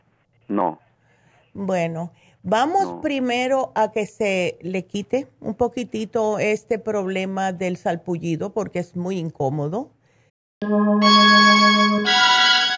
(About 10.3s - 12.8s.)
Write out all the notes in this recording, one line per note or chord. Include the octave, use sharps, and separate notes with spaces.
G#3
C#6 G#6
F#5 B5 F6 G#6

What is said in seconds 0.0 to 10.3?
No. Bueno, vamos primero a que se le quite un poquitito este problema del salpullido porque es muy incómodo.